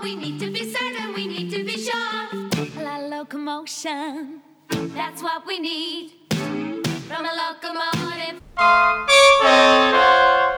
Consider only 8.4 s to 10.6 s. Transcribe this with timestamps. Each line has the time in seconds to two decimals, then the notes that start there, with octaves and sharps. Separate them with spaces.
8.58 A3 F5 C6 D#6
9.08 C#5 D6
9.41 C4 A4 C#5 D#5
9.92 F4 C5 C#5 F#5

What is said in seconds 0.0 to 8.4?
We need to be certain. We need to be sure. A lot of locomotion. That's what we need. From a locomotive